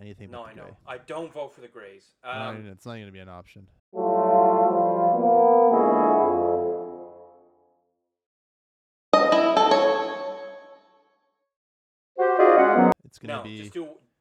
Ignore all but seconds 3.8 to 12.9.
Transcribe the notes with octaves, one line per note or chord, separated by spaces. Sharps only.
A2 F#3 G3 A3 F4
F3 G3 F4
A#3 B3
F2 D3 G#3 E4 F#4 G#4
F2
D#5
E4
A4
C#5
F#4 G4 C5
D#4 F4 F#4 G#4 D5 D#5
G#3 C#4 F#5
B2 D#3 F#3 B3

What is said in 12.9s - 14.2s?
It's gonna no, be just do.